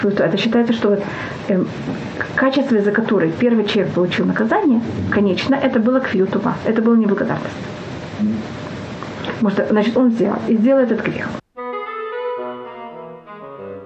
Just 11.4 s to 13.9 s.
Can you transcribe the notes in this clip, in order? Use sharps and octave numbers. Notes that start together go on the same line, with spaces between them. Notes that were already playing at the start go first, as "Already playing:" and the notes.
B3
G#4
A4
B4
B2
A#3
E3
G#3
C#3
G2